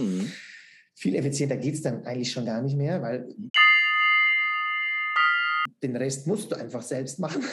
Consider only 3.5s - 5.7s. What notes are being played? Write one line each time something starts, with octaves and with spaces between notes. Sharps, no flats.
D#6 A6 C7 F7 F#7
D#6 F6 B6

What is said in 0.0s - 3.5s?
Mhm viel effizienter geht's dann eigentlich schon gar nicht mehr, weil